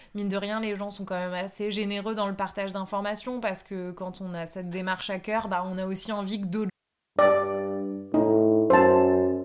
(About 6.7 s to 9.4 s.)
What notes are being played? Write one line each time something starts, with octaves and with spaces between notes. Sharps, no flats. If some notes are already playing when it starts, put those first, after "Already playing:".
G2 D5
A2 D#4
F#2 C5 A5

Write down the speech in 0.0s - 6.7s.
mine de rien les gens sont quand même assez généreux dans le partage d'informations parce que quand on a cette démarche à cœur ben, on a aussi envie que d'autres